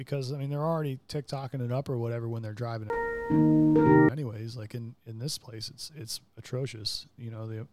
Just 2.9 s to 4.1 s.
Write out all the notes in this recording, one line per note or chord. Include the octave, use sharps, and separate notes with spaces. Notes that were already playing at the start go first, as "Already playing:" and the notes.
Already playing: A#4
D#3 A#3 D#4
A#4
C3 D#3 C4 D#4 G4